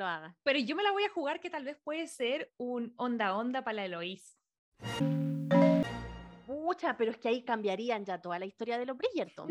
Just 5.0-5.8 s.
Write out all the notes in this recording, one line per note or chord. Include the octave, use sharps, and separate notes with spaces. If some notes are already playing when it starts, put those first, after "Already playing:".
Already playing: D#3 A#3 C#4
F3 A#3 C#4 C#5
D#5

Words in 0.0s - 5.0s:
lo haga. Pero yo me la voy a jugar que tal vez puede ser un onda onda para la Eloís.